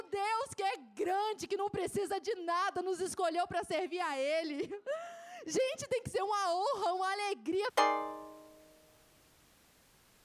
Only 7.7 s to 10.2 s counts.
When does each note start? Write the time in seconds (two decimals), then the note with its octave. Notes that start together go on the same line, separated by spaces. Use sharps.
7.77 D#3 G#4 D5 C6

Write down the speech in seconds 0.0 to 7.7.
Deus que é grande, que não precisa de nada, nos escolheu para servir a Ele. Gente, tem que ser uma honra, uma alegria